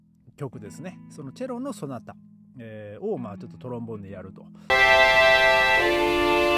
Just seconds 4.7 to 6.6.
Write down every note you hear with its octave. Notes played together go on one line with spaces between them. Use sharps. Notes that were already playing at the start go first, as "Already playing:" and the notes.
Already playing: G4 C5 E5 A5
D4 F4 A4 D5 A5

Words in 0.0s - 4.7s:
曲ですね。そのチェロのソナタ、えー、を、まあ、ちょっとトロンボーンでやると。